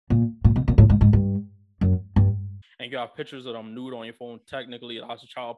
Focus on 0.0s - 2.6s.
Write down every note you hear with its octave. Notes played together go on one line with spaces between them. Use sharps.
A#2
A#2
B2
A#2
A2
G#2
G#2
G2
F#2
G2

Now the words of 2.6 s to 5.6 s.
and you have pictures of them nude on your phone technically it has that's child